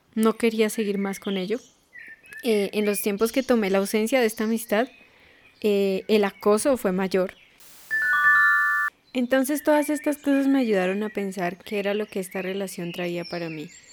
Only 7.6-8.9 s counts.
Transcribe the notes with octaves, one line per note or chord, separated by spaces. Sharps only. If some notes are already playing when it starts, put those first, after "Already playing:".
A6
F#6
D6
A6
F6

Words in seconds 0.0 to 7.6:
no quería seguir más con ello. Eh, en los tiempos que tomé la ausencia de esta amistad, eh, el acoso fue mayor.